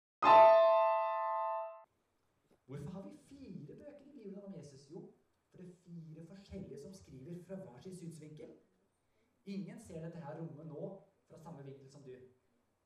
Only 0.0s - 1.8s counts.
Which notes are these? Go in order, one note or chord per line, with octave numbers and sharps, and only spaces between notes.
E5 A5 C6 D#6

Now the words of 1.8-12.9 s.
Hvorfor har vi fire bøker i Bibelen om Jesus? Jo, for det er fire forskjellige som skriver fra hver sin synsvinkel. Ingen ser dette her rommet nå fra samme vinkel som du.